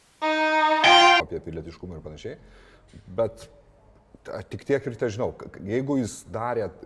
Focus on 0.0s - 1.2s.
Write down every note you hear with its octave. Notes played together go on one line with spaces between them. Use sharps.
D#4
F4 G5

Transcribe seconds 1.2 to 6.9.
apie pilietiškumą ir panašiai. Bet tik tiek ir te žinau, jeigu jis darė